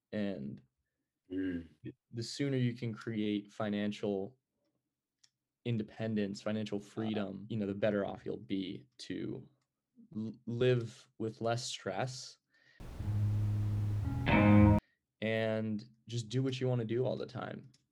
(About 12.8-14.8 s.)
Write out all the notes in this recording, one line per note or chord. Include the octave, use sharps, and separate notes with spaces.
G#2
E1 C#4
E2 G#2
D#2 E3 F3